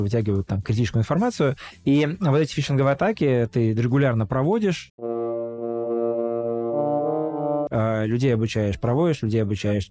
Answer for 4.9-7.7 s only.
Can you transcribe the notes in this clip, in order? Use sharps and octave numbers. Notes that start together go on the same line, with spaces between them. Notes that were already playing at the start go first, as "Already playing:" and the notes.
A#2
A#2
A#2
A#2
A#2
D3
D#3
D3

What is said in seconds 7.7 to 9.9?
а, людей обучаешь, проводишь, людей обучаешь,